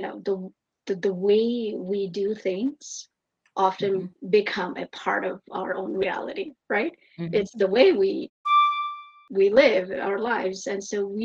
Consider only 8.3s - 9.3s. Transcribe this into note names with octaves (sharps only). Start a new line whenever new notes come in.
D6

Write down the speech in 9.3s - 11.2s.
we live our lives, and so we